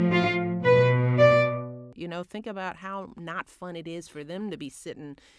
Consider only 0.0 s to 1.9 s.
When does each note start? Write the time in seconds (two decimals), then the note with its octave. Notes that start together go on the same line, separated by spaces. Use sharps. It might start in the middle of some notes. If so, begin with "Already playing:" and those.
Already playing: A2 F3
0.11 F4
0.64 B2 B4
1.18 D5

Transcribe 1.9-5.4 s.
You know, think about how not fun it is for them to be sitting